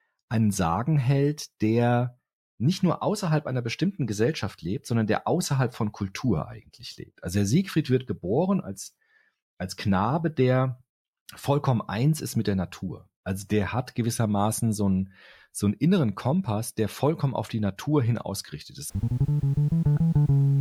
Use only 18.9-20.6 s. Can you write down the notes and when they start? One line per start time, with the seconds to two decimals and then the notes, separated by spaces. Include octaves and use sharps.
18.95 G2
19.03 A#2
19.11 B2
19.20 C#3
19.28 D3
19.43 C#3
19.57 D3
19.72 E3
19.86 D3
20.00 E3
20.15 D3
20.29 C#3